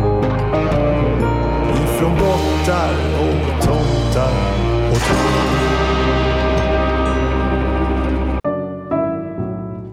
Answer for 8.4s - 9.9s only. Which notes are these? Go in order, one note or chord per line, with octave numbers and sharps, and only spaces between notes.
F#1 F#2 D3 F#3 D4 D5
G#1 F#2 D3 E4 E5
B1 A2 F#3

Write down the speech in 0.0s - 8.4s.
Ifrån bottar